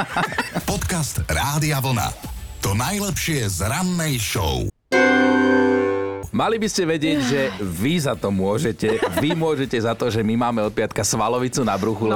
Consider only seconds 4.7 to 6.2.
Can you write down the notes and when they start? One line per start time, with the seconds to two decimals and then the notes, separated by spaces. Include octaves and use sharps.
4.92 G2 C4 F#4 C5 G6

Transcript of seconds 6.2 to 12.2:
Mali by ste vedieť, že vy za to môžete. Vy môžete za to, že my máme od piatka svalovicu na bruchu, No.